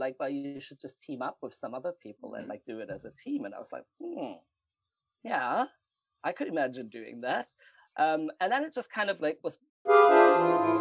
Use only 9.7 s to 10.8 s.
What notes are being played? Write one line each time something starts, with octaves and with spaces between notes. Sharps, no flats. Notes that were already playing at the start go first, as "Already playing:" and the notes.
G4 G#4 B4 F5
D4 F4 G#4 C5 E5
E3 F4
A2 E4 F4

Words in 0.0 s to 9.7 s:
like, well, you should just team up with some other people and like do it as a team. And I was like, hmm, yeah, I could imagine doing that. Um, and then it just kind of like was